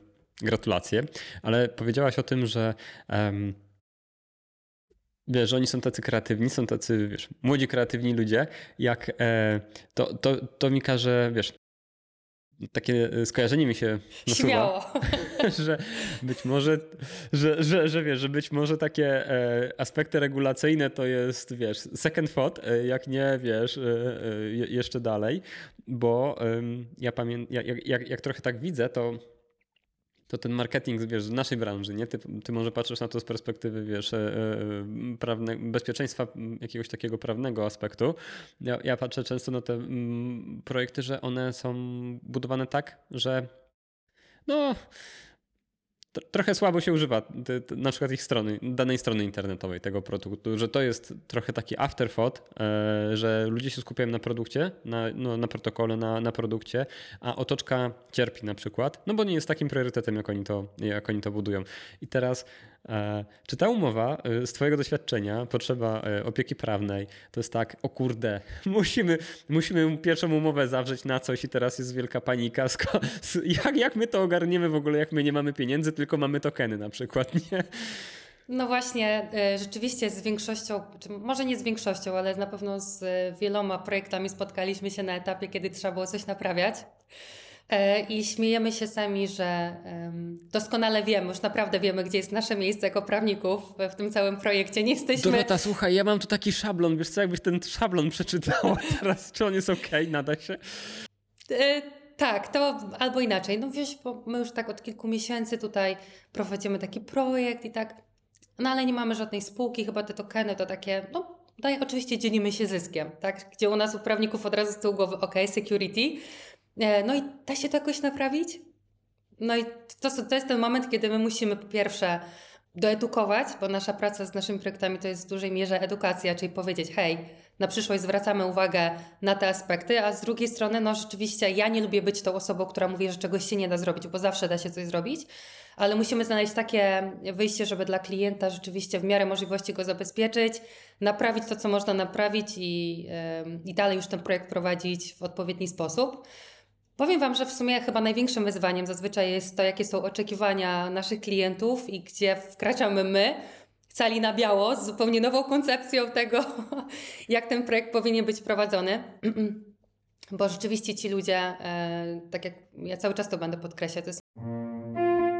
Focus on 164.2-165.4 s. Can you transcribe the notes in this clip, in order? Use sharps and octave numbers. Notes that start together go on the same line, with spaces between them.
A#2
F4